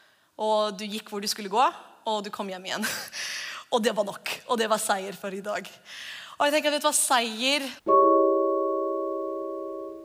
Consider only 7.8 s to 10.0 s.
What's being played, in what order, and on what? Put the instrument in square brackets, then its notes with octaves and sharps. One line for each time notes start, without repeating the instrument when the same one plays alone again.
[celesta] E4 G4 G#4 C#5 D#5 C#6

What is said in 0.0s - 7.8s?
og du gikk hvor du skulle gå, og du kom hjem igjen. og det var nok. Og det var seier for i dag. Og jeg tenker, vet du hva, Seier